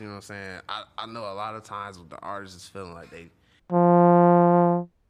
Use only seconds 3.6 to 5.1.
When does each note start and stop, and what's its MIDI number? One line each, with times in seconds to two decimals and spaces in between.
3.72 4.79 53